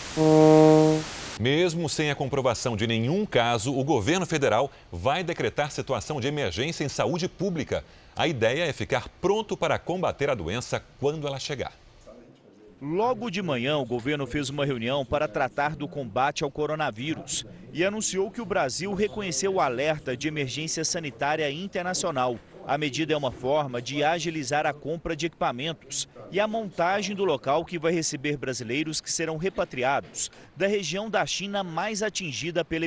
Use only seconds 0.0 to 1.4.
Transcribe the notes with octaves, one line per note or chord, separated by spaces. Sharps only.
D#3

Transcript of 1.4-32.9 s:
Mesmo sem a comprovação de nenhum caso, o governo federal vai decretar situação de emergência em saúde pública. A ideia é ficar pronto para combater a doença quando ela chegar. Logo de manhã, o governo fez uma reunião para tratar do combate ao coronavírus e anunciou que o Brasil reconheceu o alerta de emergência sanitária internacional. A medida é uma forma de agilizar a compra de equipamentos e a montagem do local que vai receber brasileiros que serão repatriados da região da China mais atingida pela